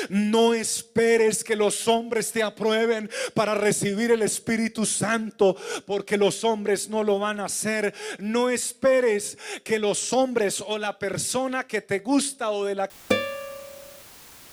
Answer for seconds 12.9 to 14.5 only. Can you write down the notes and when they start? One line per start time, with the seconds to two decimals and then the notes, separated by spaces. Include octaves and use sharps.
13.10 C#5 D5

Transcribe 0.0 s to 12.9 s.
No esperes que los hombres te aprueben para recibir el Espíritu Santo, porque los hombres no lo van a hacer. No esperes que los hombres o la persona persona que te gusta o de la